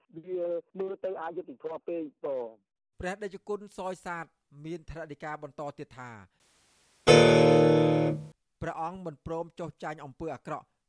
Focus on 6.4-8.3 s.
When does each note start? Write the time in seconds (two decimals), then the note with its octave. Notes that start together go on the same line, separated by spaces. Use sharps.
7.07 D#2 A#2 A4 B4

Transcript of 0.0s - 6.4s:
វាមើលទៅអយុត្តិធម៌ពេកបងព្រះដេចគុណសយសាទមានថ្នាក់ដឹកការបន្តទៀតថា